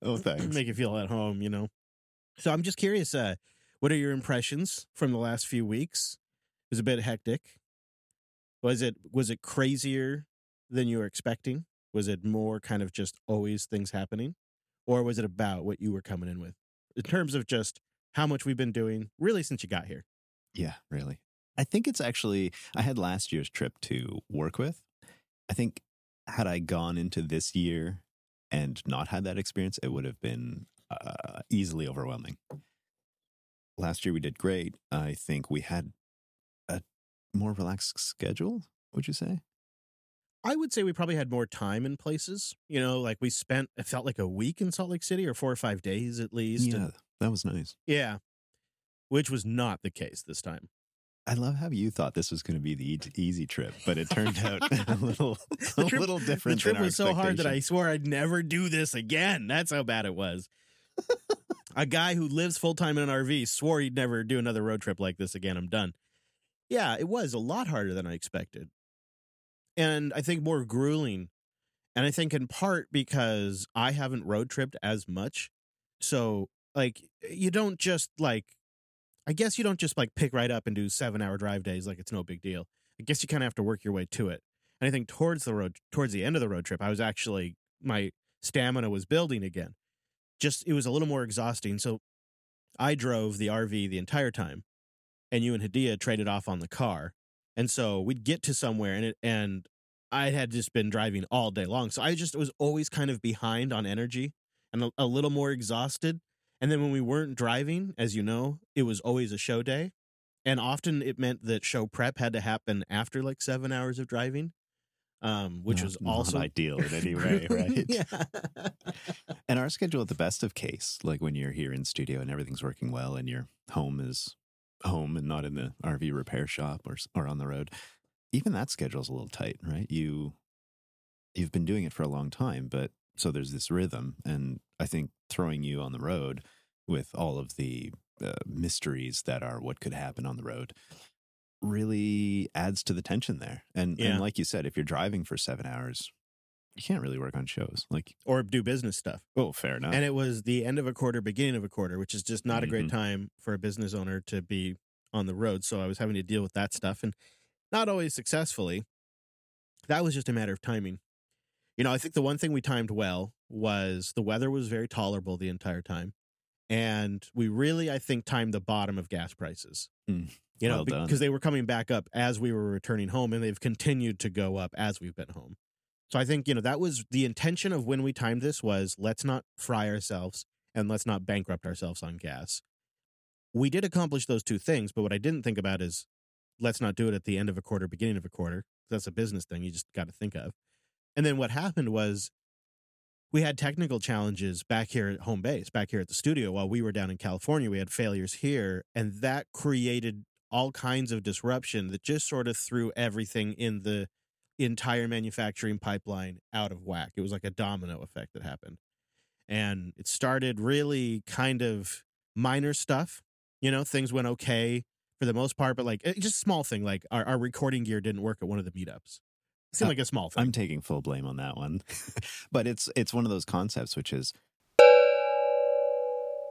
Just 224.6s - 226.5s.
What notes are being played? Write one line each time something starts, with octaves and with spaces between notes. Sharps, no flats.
B4 C#5 D5 G#5